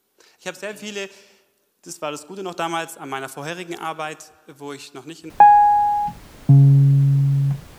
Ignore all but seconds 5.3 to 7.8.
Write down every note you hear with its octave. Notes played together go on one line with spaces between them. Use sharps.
G#5
C#3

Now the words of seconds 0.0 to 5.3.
Ich habe sehr viele, das war das Gute noch damals an meiner vorherigen Arbeit, wo ich noch nicht in